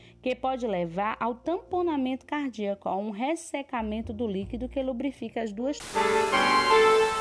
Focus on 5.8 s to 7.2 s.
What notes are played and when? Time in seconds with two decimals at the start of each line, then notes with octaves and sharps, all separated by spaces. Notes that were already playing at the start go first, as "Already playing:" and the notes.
5.95 G3 A3 D4 G#4 A4
6.32 G2 B2 C#4 G5 C6
6.70 A4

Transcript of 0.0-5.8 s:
que pode levar ao tamponamento cardíaco, a um ressecamento do líquido que lubrifica as duas